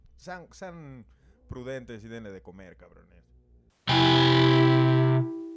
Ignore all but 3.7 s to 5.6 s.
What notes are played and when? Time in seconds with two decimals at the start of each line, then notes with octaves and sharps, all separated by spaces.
3.89 C3 E4 G4 G5 G#5